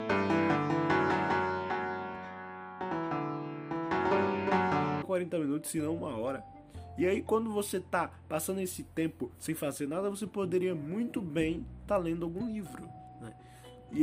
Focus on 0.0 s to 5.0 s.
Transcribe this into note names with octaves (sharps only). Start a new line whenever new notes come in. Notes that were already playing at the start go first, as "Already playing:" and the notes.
Already playing: A2 A3
G2 G3
E3
D3
E3
F#2 F#3
F#2 F#3
F#2 F#3
F#2 F#3
F#3
E3
D3
E3
F#2 F#3
F#3
G2 G3
G3
F#2 F#3
D3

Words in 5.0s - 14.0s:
40 minutos, se não uma hora. E aí, quando você tá passando esse tempo sem fazer nada, você poderia muito bem estar tá lendo algum livro. Né? E